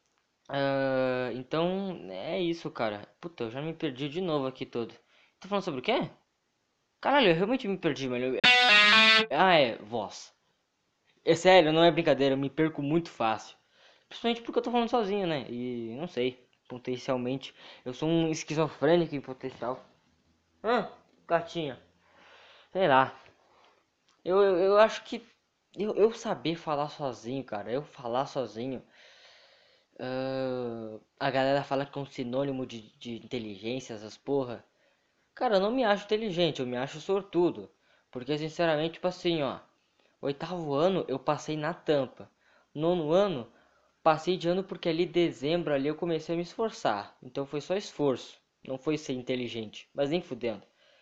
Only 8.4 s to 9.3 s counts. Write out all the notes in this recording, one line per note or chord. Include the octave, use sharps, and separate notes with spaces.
B3
G#3
A3